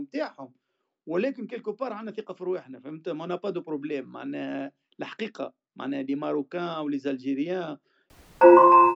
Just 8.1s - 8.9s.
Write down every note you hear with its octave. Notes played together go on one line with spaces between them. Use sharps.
F4 C5 A#5
C6
A#5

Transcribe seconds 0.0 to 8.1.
نتاعهم ولكن quelque part عندنا ثقه في رواحنا فهمت mais pas de problème معناها الحقيقة معناها les Marocains و les Algériens